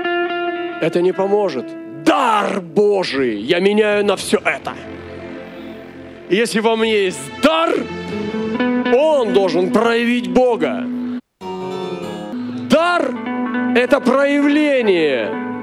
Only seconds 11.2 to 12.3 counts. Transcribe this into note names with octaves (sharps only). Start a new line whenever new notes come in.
F#2 A#4
C#3
A4
F3
G#2 G#4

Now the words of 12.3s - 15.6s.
Дар– это проявление,